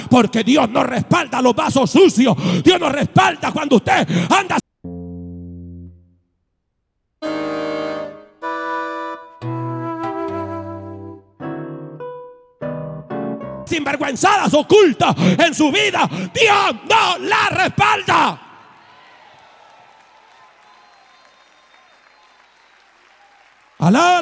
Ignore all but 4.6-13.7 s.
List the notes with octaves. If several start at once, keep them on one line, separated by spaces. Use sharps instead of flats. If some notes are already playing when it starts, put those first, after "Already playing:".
F2
D#2 G#2 D#3 D4 D#4
E4 B4 D5
B2 E4
G4
G2
D3 D#3 C4 E4 F#4
B4
C2 D#3 B3 D5 D#5
C#3 F3 G3 A3 F4 F#4
C2 C#5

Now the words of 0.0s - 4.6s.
porque Dios no respalda los vasos sucios. Dios nos respalda cuando usted anda